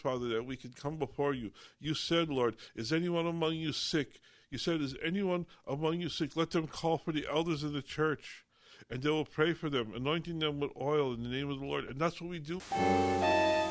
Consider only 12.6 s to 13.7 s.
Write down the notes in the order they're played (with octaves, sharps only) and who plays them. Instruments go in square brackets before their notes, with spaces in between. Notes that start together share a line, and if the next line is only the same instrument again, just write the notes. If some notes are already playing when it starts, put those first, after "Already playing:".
[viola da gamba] F#2 G3 A4 [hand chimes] G5
[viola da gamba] E4 [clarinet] D#5 [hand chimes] F5 [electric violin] A5